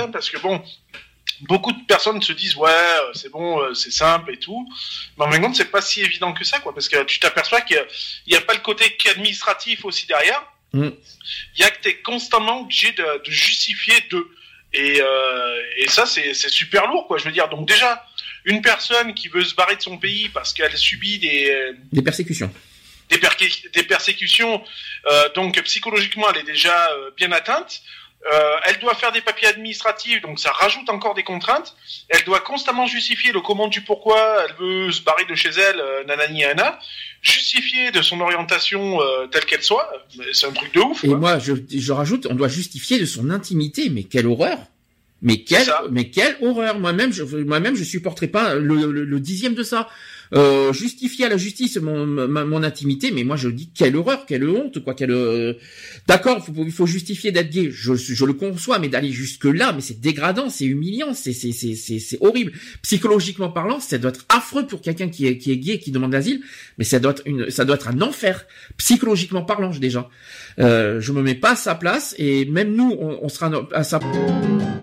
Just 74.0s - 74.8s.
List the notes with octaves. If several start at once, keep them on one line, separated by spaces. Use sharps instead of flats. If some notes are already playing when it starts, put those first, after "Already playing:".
C3 C#4 E4 G#4 C5 A#5
D3 F3 C#4 G#4 A#4 D#5
F3 G#3 B3 C4
D#3 G#3 G4
A2 C3 C5 D#5 G5